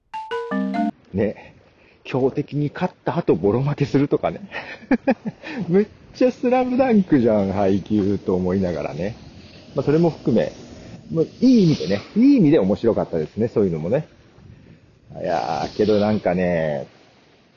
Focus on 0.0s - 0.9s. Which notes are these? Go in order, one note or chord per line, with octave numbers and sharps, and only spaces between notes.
A5
A#4 B5
G3 C4
A3 D4 F5